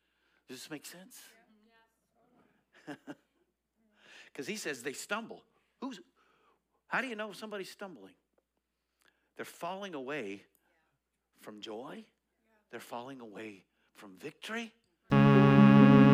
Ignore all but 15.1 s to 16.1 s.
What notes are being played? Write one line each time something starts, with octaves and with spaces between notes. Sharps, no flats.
C#3 G#3
G4
G#3
C4